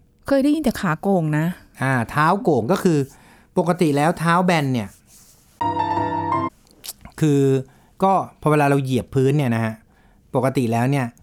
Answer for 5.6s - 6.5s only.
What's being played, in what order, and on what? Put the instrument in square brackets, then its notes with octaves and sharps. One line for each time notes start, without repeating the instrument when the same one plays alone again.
[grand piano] G2 E3 A#5
A5
A5
G2 E3 A#5
C3 E3 C6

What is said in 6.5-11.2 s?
คือก็พอเวลาเราเหยียบพื้นเนี่ยนะฮะปกติแล้วเนี่ย